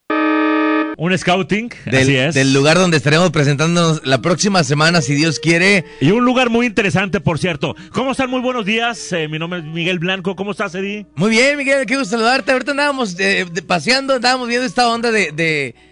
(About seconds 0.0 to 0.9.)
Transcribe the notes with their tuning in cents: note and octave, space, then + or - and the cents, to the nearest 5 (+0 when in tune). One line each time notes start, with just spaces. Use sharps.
D#4 +0 A4 -40 D5 +0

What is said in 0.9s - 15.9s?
Un scouting, del, así es. del lugar donde estaremos presentándonos la próxima semana, si Dios quiere. Y un lugar muy interesante, por cierto. ¿Cómo están? Muy buenos días. Eh, mi nombre es Miguel Blanco. ¿Cómo estás, Eddie? Muy bien, Miguel, qué gusto saludarte. Ahorita andábamos eh, de- paseando, andábamos viendo esta onda de, de